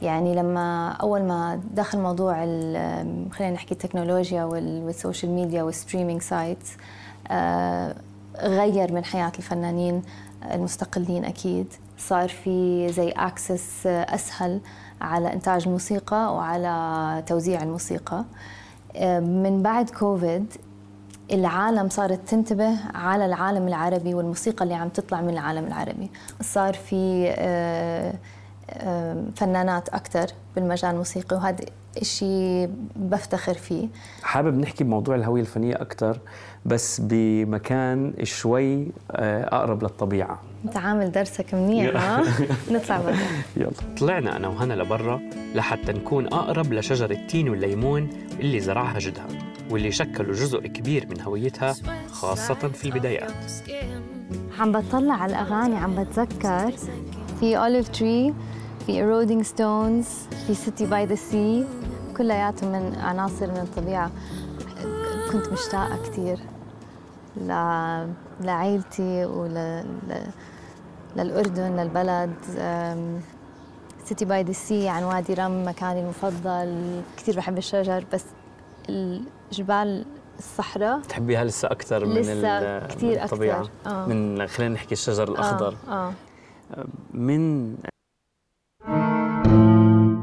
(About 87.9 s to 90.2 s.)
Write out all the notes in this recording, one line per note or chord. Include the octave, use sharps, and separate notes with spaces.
D#3 A3
A2 F3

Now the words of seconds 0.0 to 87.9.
يعني لما أول ما دخل موضوع خلينا نحكي التكنولوجيا وال social media وال streaming sites غير من حياة الفنانين المستقلين أكيد. صار في زي اكسس أسهل على إنتاج موسيقى وعلى توزيع الموسيقى. آه، من بعد كوفيد العالم صارت تنتبه على العالم العربي والموسيقى اللي عم تطلع من العالم العربي. صار في آه، آه، فنانات أكثر بالمجال الموسيقي وهذا إشي بفتخر فيه. حابب نحكي بموضوع الهوية الفنية أكثر بس بمكان شوي أقرب للطبيعة. انت عامل درسك منيح ها؟ نطلع برا. يلا. طلعنا أنا وهنا لبرا لحتى نكون أقرب لشجر التين والليمون اللي زرعها جدها. واللي شكلوا جزء كبير من هويتها خاصة في البدايات. عم بطلع على الأغاني عم بتذكر. في Olive Tree في Eroding Stones في City by the Sea كلياتهم من عناصر من الطبيعة. كنت مشتاقة كثير لعائلتي وللأردن للبلد. City by the Sea عن وادي رم مكاني المفضل. كثير بحب الشجر بس الجبال الصحراء. تحبيها لسه أكثر من لسه كثير أكثر. آه. من خلينا نحكي الشجر الأخضر. آه. آه. من